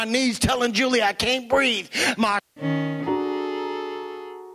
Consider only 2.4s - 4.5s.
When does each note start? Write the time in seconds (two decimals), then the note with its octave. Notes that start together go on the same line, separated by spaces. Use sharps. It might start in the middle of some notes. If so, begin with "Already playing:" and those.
2.59 D#3 C#4
3.06 D4 F#4 G#4 A4 A#5